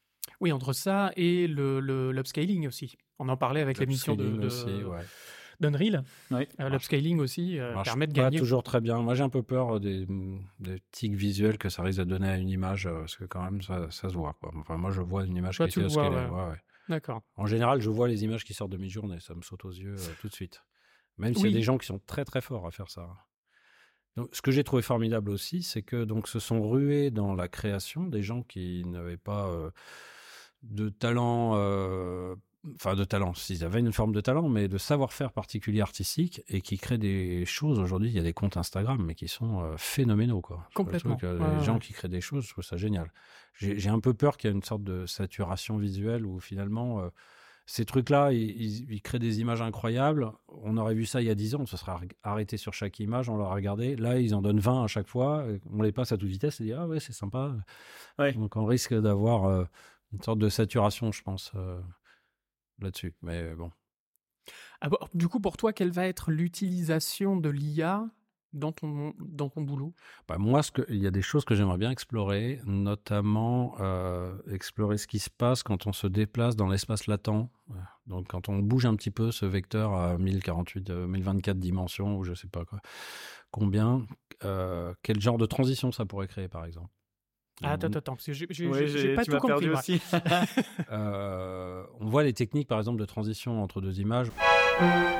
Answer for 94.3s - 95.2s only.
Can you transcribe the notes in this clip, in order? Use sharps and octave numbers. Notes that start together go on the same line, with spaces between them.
B4 C#5 E5 G#5 B5
F3 G5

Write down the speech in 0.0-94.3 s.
Oui, entre ça et le, le l'upscaling aussi. On en parlait avec l'émission de, Upscaling de aussi, ouais. d'Unreal. Ouais. Euh, l'upscaling aussi euh, marche permet de pas gagner. toujours très bien moi j'ai un peu peur des, des tics visuels que ça risque de donner à une image euh, parce que quand même ça, ça se voit quoi. enfin moi je vois une image Toi, qui est le upscalée, ouais. ouais, ouais. D'accord. En général, je vois les images qui sortent de mi-journée, ça me saute aux yeux euh, tout de suite. Même s'il y a des gens qui sont très très forts à faire ça. Donc, ce que j'ai trouvé formidable aussi, c'est que donc se sont rués dans la création des gens qui n'avaient pas euh, de talent, euh, enfin de talent, s'ils avaient une forme de talent, mais de savoir-faire particulier artistique et qui créent des choses. Aujourd'hui, il y a des comptes Instagram, mais qui sont euh, phénoménaux quoi. Complètement. Ouais, les ouais. gens qui créent des choses, je trouve ça génial. J'ai un peu peur qu'il y ait une sorte de saturation visuelle où finalement euh, ces trucs-là, ils, ils- ils créent des images incroyables. On aurait vu ça il y a 10 ans, on se serait ar- arrêté sur chaque image, on l'aurait regardé. Là, ils en donnent 20 à chaque fois. On les passe à toute vitesse et dit ah ouais c'est sympa. Ouais. Donc on risque d'avoir euh, une sorte de saturation, je pense, euh, là-dessus. Mais bon. Ah bon, du coup, pour toi, quelle va être l'utilisation de l'IA dans ton dans ton boulot? Bah, moi, ce que, il y a des choses que j'aimerais bien explorer, notamment euh, explorer ce qui se passe quand on se déplace dans l'espace latent. Donc, quand on bouge un petit peu ce vecteur à 1048, euh, 1024 dimensions ou je sais pas quoi, combien, euh, quel genre de transition ça pourrait créer, par exemple? Ah, attends, attends, parce que j'ai j'ai- Ouais, j'ai- j'ai pas tu tout m'as compris. perdu aussi. Euh, on voit les techniques, par exemple, de transition entre deux images.